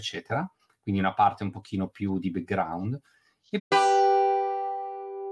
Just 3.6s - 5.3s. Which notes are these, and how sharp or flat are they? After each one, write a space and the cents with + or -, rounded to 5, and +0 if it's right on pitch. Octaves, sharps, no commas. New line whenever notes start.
G4 +0 B4 +0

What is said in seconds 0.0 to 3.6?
eccetera. Quindi una parte un pochino più di background. E